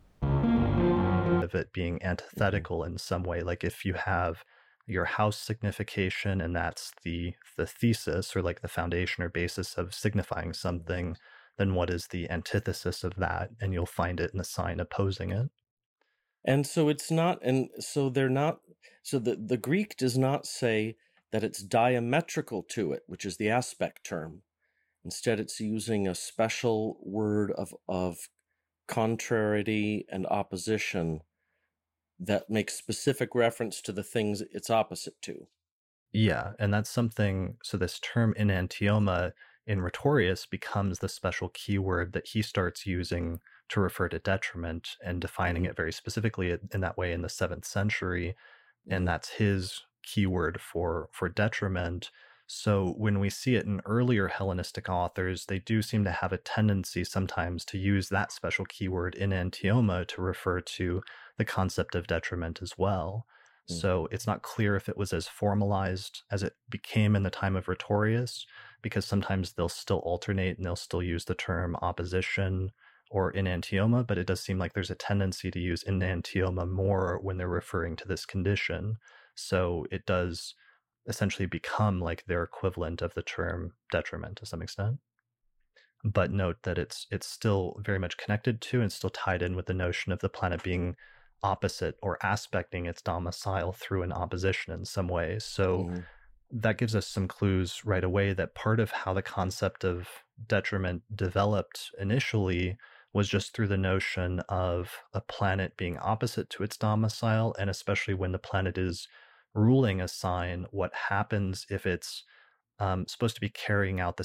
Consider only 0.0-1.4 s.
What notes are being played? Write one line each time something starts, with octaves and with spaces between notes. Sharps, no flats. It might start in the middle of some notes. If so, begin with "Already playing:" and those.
C#2
A#3
G1
F3
F#2
F3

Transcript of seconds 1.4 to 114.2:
of it being antithetical mm-hmm. in some way. Like if you have your house signification and that's the the thesis or like the foundation or basis of signifying something, then what is the antithesis of that? And you'll find it in the sign opposing it. And so it's not, and so they're not, so the, the Greek does not say that it's diametrical to it, which is the aspect term. Instead, it's using a special word of, of contrariety and opposition that makes specific reference to the things it's opposite to. Yeah, and that's something. So this term enantioma in Rhetorius becomes the special keyword that he starts using to refer to detriment and defining it very specifically in that way in the seventh century. And that's his keyword for, for detriment. So when we see it in earlier Hellenistic authors, they do seem to have a tendency sometimes to use that special keyword enantioma to refer to the concept of detriment as well. Mm. So it's not clear if it was as formalized as it became in the time of Rhetorius, because sometimes they'll still alternate and they'll still use the term opposition or enantioma, but it does seem like there's a tendency to use enantioma more when they're referring to this condition. So it does essentially become like their equivalent of the term detriment to some extent. But note that it's it's still very much connected to and still tied in with the notion of the planet being opposite or aspecting its domicile through an opposition in some way. So mm-hmm. that gives us some clues right away that part of how the concept of detriment developed initially was just through the notion of a planet being opposite to its domicile, and especially when the planet is ruling a sign, what happens if it's um, supposed to be carrying out the